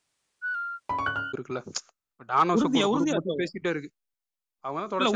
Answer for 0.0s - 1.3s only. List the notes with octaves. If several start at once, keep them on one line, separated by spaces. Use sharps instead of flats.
F#6
F6
B5
C#6
F#6
F6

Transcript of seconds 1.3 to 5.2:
இருக்குல்ல. டானோஸ் பேசிட்டே இருக்கு. அவங்க தான்